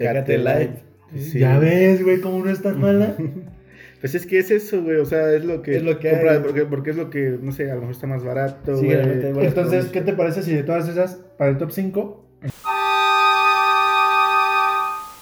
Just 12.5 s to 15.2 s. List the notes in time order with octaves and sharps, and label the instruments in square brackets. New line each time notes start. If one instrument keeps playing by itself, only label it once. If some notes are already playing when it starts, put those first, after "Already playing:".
[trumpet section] G4 A5 D#6